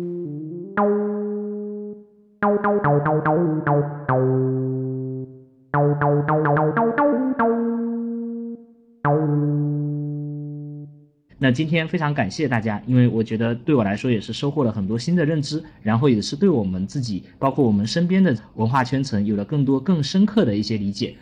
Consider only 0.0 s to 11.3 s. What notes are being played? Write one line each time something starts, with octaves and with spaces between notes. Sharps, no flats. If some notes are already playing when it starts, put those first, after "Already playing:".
Already playing: F3
D3
D#3
F3
G3
G#3
G#3
G#3
D3
D#3
D#3
F3
D#3
D3
C3
D3
D3
D#3
D3
D#3
A#3
D4
A#3
C4
A#3
D3
D#3
D3